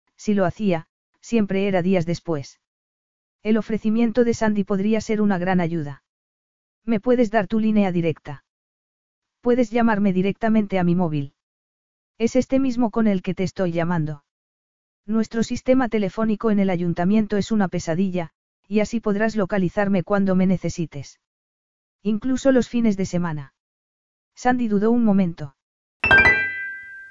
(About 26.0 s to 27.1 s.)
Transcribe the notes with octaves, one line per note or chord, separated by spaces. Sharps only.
E7
G6
D7
B6